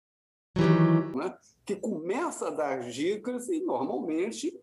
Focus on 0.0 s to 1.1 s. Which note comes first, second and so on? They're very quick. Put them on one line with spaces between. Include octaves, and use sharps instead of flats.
F#3 E3 G4 D#3